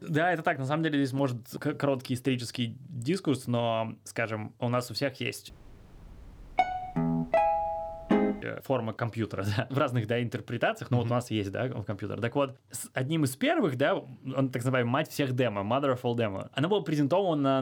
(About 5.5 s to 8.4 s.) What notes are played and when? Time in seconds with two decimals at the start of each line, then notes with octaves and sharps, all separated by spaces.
6.59 F#5
6.96 E2
7.34 E5 G#5
8.11 G#3 A3 C4 D#4 E4 G#4